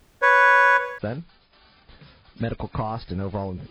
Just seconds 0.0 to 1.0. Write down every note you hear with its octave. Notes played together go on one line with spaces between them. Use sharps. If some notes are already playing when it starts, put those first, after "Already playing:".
B4 C#5